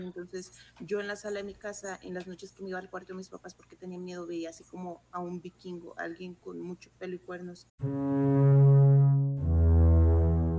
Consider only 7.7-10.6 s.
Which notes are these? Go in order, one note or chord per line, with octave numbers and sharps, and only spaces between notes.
C#3
E2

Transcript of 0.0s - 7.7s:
Entonces, yo en la sala de mi casa, en las noches que me iba al cuarto de mis papás porque tenía miedo, veía así como a un vikingo, alguien con mucho pelo y cuernos.